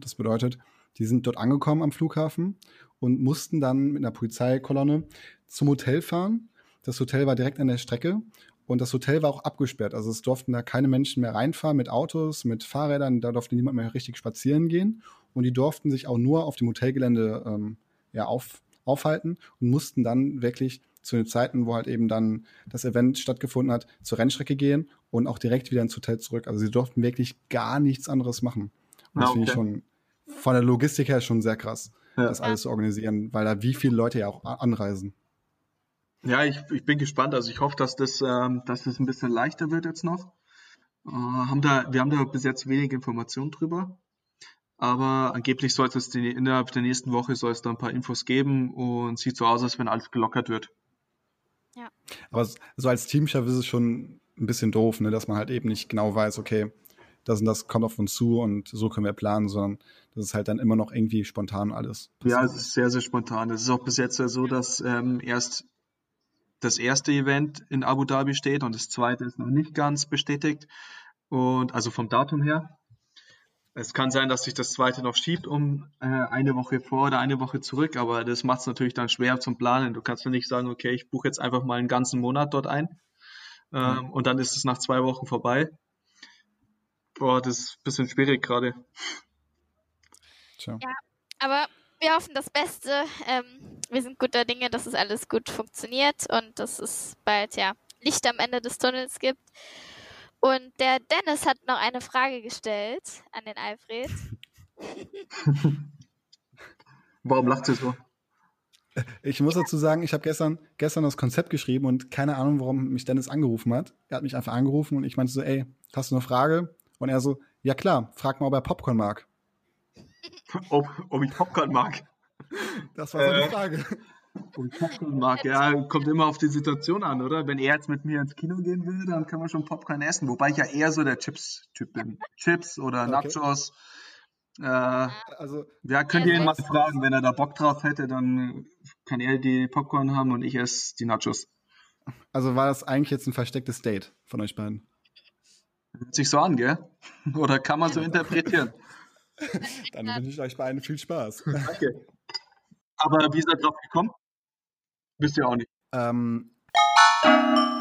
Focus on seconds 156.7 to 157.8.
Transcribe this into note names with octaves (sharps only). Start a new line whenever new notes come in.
F5 G#5 D#6
A5 A#5 C#6 E6 F#6 A6
B3 C#4 D#4 D#5
D6